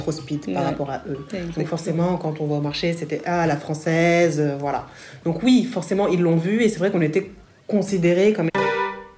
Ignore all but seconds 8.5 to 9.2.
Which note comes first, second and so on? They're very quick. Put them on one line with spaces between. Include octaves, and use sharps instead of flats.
G3 B4 A#4